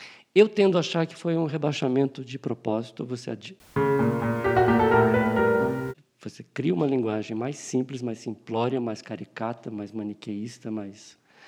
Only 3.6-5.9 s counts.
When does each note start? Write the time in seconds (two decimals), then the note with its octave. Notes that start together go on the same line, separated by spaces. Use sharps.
3.76 C#3
3.99 A#2
4.22 A#2
4.44 A#2 G4
4.56 F#4
4.68 A#2 G4
4.79 A4
4.91 A2 A#4
5.14 A2 B4
5.36 G3 A#4
5.60 C3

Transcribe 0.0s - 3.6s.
Eu tendo a achar que foi um rebaixamento de propósito, você,